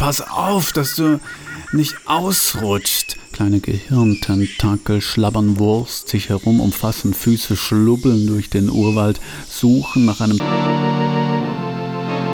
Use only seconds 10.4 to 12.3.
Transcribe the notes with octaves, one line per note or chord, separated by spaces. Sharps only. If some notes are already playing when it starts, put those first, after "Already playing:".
Already playing: D3 F#3 A#3 D4 E4
C3 F3 A3
C#4 D#4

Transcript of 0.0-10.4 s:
Pass auf, dass du nicht ausrutscht. Kleine Gehirntentakel schlabbern Wurst sich herum, umfassen Füße, schlubbeln durch den Urwald, suchen nach einem